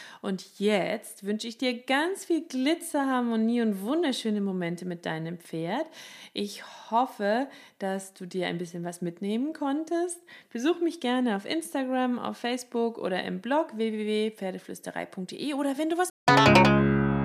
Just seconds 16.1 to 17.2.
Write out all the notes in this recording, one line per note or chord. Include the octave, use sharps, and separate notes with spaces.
C#3 B3
A3
C#2 G#3
F#3
G#3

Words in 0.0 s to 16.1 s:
Und jetzt wünsche ich dir ganz viel Glitzer, Harmonie und wunderschöne Momente mit deinem Pferd. Ich hoffe, dass du dir ein bisschen was mitnehmen konntest. Besuch mich gerne auf Instagram, auf Facebook oder im Blog www.pferdeflüsterei.de oder wenn du was